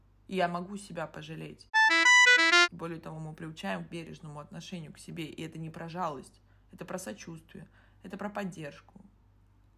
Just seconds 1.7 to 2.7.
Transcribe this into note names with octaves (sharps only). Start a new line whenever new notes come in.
A5
E4
B5
B4
E4
F4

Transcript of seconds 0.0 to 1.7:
и я могу себя пожалеть.